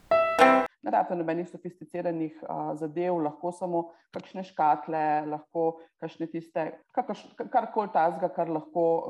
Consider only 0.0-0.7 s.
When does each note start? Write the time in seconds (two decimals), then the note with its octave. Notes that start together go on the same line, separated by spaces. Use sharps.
0.11 E5
0.39 E3 G3 C4 E5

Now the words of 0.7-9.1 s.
ne rabite nobenih sofisticiranih zadev, lahko samo kakšne škatle, lahko kakšne tiste, karkoli tazga, kar lahko,